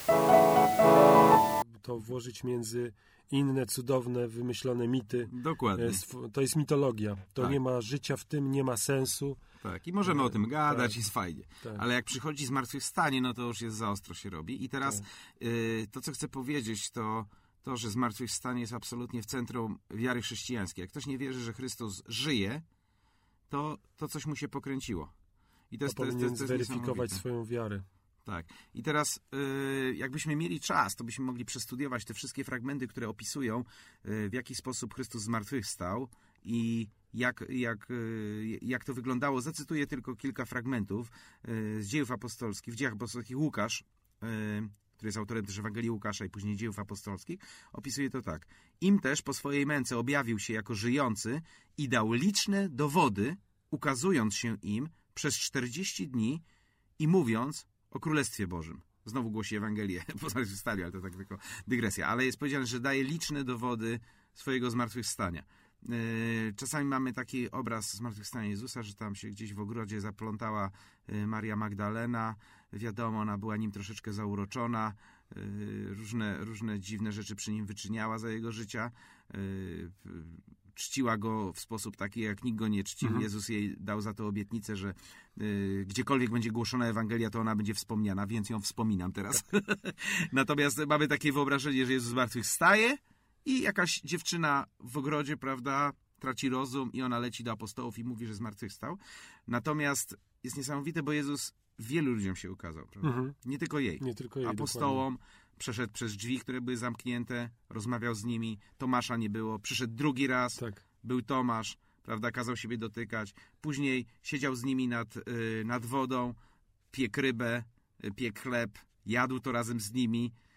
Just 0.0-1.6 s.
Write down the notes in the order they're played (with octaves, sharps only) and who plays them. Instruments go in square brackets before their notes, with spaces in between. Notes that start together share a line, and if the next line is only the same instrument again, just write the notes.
[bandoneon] C#3 E3 A3 [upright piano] E5
[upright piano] F#5
E5
F#5
[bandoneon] C#3 E3 A3 [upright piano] E5
[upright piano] D5
B5
A5